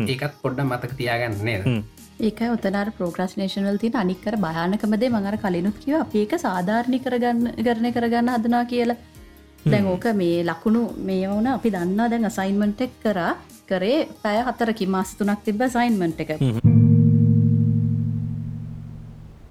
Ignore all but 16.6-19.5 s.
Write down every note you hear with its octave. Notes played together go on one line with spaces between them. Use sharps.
A2 D#3 A3 A#3